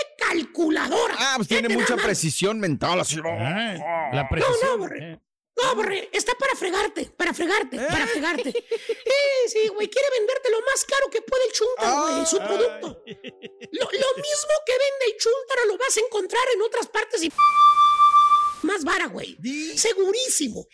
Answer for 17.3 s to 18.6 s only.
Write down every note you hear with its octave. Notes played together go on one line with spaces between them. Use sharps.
D6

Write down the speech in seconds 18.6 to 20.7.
más vara, güey. Segurísimo.